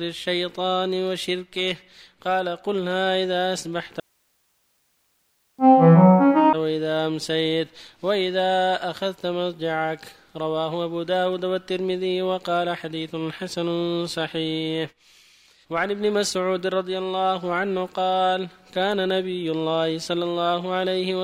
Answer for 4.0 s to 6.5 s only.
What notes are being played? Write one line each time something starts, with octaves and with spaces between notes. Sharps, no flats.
C4
E3
F#3
C#4
D#4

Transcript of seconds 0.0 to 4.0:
الشيطان وشركه قال قلها إذا اسبحت